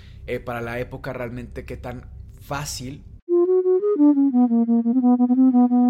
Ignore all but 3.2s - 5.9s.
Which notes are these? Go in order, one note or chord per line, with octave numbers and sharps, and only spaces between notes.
F4
F#4
F#4
G#4
D4
C#4
B3
A#3
A#3
A#3
C4
B3
B3
B3
C4
B3
B3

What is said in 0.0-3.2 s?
Eh, para la época realmente qué tan fácil